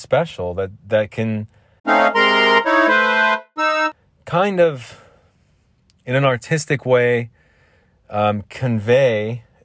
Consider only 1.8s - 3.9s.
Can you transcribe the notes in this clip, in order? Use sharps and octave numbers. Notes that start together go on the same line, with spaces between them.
A3 C4 C#4 D#4 F5
C3 G#3 A#4 A#5 C6
D#4 E4 C#5
A3 B4 C5
D#4 E6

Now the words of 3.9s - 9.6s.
kind of, in an artistic way, um, convey